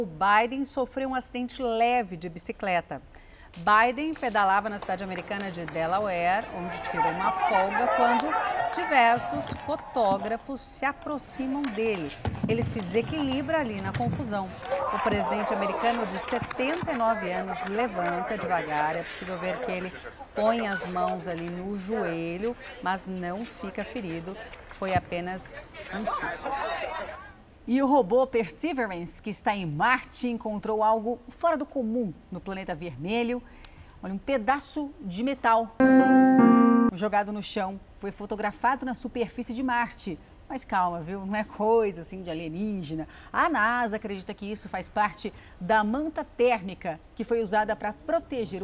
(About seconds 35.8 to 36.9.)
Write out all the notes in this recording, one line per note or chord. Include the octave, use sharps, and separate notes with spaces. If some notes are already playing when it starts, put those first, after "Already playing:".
Already playing: C4
C4
A#3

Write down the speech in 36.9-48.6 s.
jogado no chão foi fotografado na superfície de Marte. Mas calma, viu? Não é coisa assim de alienígena. A NASA acredita que isso faz parte da manta térmica que foi usada para proteger